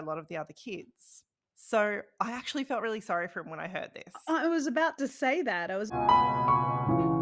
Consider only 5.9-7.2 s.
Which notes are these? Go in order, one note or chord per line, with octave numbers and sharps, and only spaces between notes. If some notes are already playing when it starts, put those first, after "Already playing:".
Already playing: C#2 B2 G#5
B5
C#6
C#2 C#3 E3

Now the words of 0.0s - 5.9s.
lot of the other kids. So I actually felt really sorry for him when I heard this. I was about to say that. I was